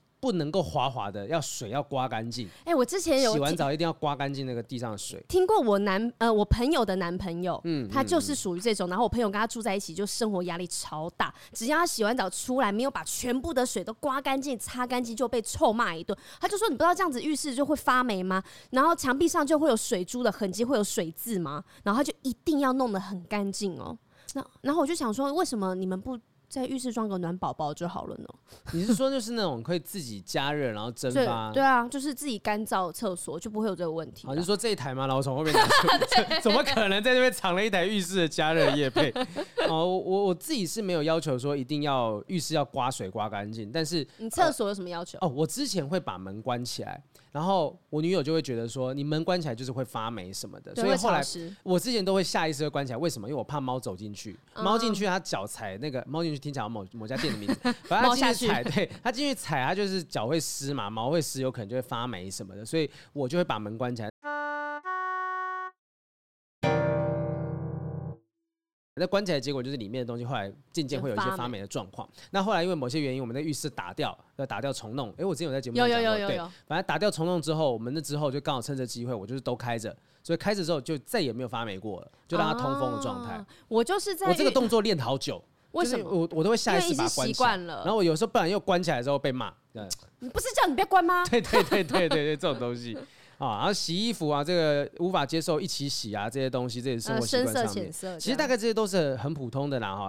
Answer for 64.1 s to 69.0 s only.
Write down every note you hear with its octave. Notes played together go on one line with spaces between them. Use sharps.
D4
F#4
F#2 C3 D#3 E3 D5 G5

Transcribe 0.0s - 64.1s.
不能够滑滑的，要水要刮干净。哎、欸，我之前有洗完澡一定要刮干净那个地上的水。听过我男呃，我朋友的男朋友，嗯，他就是属于这种。然后我朋友跟他住在一起，就生活压力超大。只要他洗完澡出来，没有把全部的水都刮干净、擦干净，就被臭骂一顿。他就说：“你不知道这样子浴室就会发霉吗？然后墙壁上就会有水珠的痕迹，会有水渍吗？然后他就一定要弄得很干净哦。那然后我就想说，为什么你们不？”在浴室装个暖宝宝就好了呢。你是说就是那种可以自己加热然后蒸发？对啊，就是自己干燥厕所就不会有这个问题。好，就说这一台吗？然后从后面拿出，怎么可能在这边藏了一台浴室的加热液配？哦，我我自己是没有要求说一定要浴室要刮水刮干净，但是你厕所有什么要求？哦，我之前会把门关起来。然后我女友就会觉得说，你门关起来就是会发霉什么的，所以后来我之前都会下意识会关起来。为什么？因为我怕猫走进去，猫进去它脚踩那个猫进去，听起来某某家店的名字，反正它进去踩，对，它进去踩，它就是脚会湿嘛，毛会湿，有可能就会发霉什么的，所以我就会把门关起来。